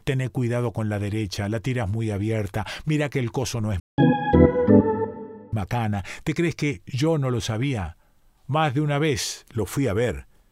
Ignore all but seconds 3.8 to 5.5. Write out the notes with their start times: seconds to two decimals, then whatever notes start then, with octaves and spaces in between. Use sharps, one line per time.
3.98 C#3 E3 B3 G#5
4.33 E2 D3 F#3 B3 E4 B4
4.67 G#2 G#3 B3 D4 A4